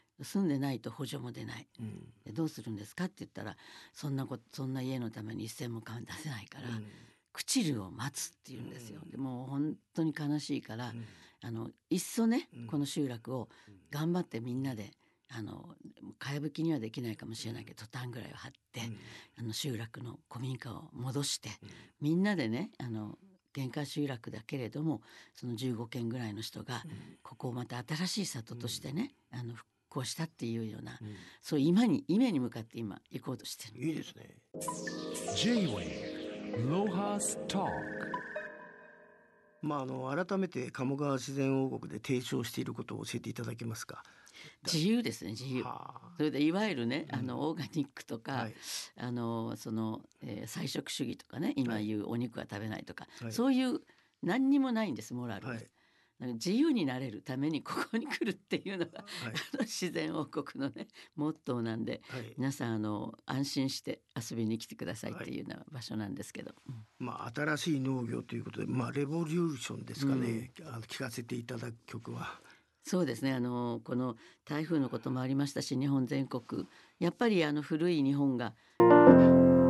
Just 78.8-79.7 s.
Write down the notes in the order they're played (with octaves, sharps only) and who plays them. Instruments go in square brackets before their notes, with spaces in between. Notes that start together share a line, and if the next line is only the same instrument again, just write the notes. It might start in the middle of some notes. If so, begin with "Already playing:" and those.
Already playing: [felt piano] A#2 F3 F4 A#4
D4
F2 C3 F3 C4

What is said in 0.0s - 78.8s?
住んでないと補助も出ない。うん。でどうするんですかって言ったらそんなことそんな家のために一銭も出せないから、うん。朽ちるを待つって言うんですよ。でもう本当に悲しいから、うん。あのいっそね、うん。この集落を頑張ってみんなであのかやぶきにはできないかもしれないけどトタンぐらいを張って、あの集落の古民家を戻して、みんなでねあの限界集落だけれども その15軒ぐらいの人が、ここをまた新しい里としてね、あの復興したっていうような、そういう今に夢に向かって今行こうとしてる。いいですね。J-Wave Lohas Talk まああの改めて鴨川自然王国で提唱していることを教えていただけますか？自由ですね自由。はあ。それでいわゆるね、あのオーガニックとか、はい。あのその、えー菜食主義とかね今言うお肉は食べないとか、はい。そういう何にもないんですモラルが、はい自由になれるためにここに来るっていうのが、はい。あの自然王国のねモットーなんで、はい。皆さんあの安心して遊びに来てくださいってい。うような場所なんですけど、うん。まあ新しい農業ということでまあレボリューションですかね、あの聞かせていただく曲は。そうですね。あのこの台風のこともありましたし日本全国。やっぱりあの古い日本が